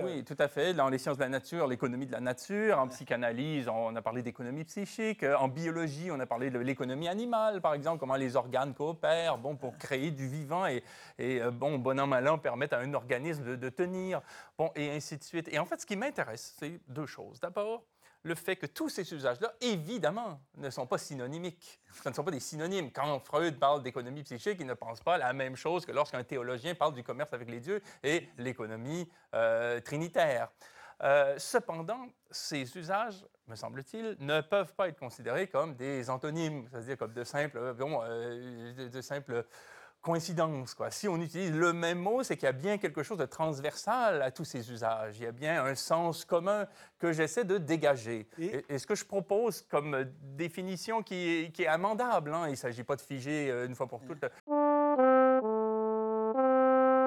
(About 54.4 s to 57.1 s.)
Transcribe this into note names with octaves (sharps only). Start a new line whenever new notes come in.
D4
C4
A3
C4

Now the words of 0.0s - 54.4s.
Euh. Oui, tout à fait. Dans les sciences de la nature, l'économie de la nature. En psychanalyse, on a parlé d'économie psychique. En biologie, on a parlé de l'économie animale, par exemple, comment les organes coopèrent bon, pour créer du vivant et, et euh, bon, bon an, mal an, permettre à un organisme de, de tenir, bon, et ainsi de suite. Et en fait, ce qui m'intéresse, c'est deux choses. D'abord, le fait que tous ces usages-là, évidemment, ne sont pas synonymiques. Ce ne sont pas des synonymes. Quand Freud parle d'économie psychique, il ne pense pas la même chose que lorsqu'un théologien parle du commerce avec les dieux et l'économie euh, trinitaire. Euh, cependant, ces usages, me semble-t-il, ne peuvent pas être considérés comme des antonymes, c'est-à-dire comme de simples, bon, euh, de simples coïncidence. Quoi. Si on utilise le même mot, c'est qu'il y a bien quelque chose de transversal à tous ces usages. Il y a bien un sens commun que j'essaie de dégager. Et... ce que je propose comme définition qui est, amendable, hein, il ne s'agit pas de figer euh, une fois pour toutes